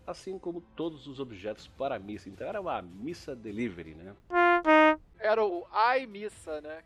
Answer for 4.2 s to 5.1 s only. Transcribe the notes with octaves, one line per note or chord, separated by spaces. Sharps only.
F4
D#4